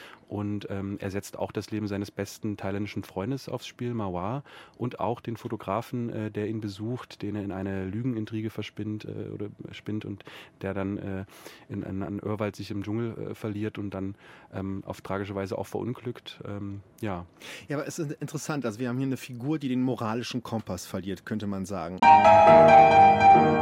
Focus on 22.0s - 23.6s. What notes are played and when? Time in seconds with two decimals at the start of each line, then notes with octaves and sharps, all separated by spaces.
22.02 G#2 G5 A#5
22.24 E5 G#5
22.46 D#3 A#3 E5
22.68 G5
22.90 G#2 G5
23.20 G5
23.34 D#3 A#3